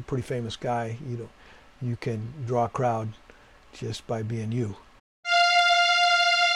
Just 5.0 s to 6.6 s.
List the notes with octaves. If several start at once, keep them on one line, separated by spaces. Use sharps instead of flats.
F5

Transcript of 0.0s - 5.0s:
a pretty famous guy. You know you can draw a crowd just by being you.